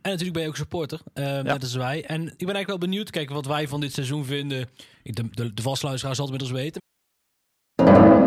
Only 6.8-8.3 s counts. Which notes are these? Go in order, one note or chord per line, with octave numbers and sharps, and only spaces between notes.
F2
G2
F2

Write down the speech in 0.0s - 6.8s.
en natuurlijk ben je ook supporter, eh, net als wij. En ik ben eigenlijk wel benieuwd, kijk, wat wij van dit seizoen vinden. Ik, de, de, de vastluisteraars zal het inmiddels weten.